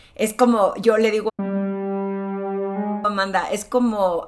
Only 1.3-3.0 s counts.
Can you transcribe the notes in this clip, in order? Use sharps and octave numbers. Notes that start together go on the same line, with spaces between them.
G3
G#3